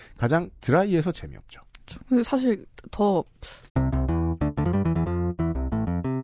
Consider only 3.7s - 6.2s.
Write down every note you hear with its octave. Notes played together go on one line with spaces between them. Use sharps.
C2 C3
C2 C3
E2 E3
D2 D3
D2 D3
F2 F3
G2 G3
E2 E3
E2 E3
F2 F3
E2 E3
C2 C3
A1 A2
F2
C3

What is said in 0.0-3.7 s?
가장 드라이해서 재미없죠. 근데 사실 더